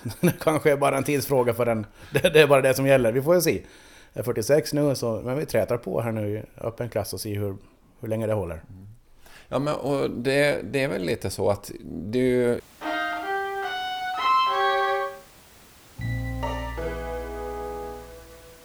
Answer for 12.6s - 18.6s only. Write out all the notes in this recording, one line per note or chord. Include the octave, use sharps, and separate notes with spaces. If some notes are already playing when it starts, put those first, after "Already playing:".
D#4 F5
G4
F#5
C6 E6
G4 C#5
A#1 C4 D#4 B6
A4 D5 A#5
E3 B3 D#4 G#4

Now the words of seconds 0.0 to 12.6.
det kanske är bara en tidsfråga för den. Det är bara det som gäller. Vi får ju se. Jag är 46 nu, så, men vi trätar på här nu i öppen klass och ser hur, hur länge det håller. Mm. Ja, men och det, det är väl lite så att du...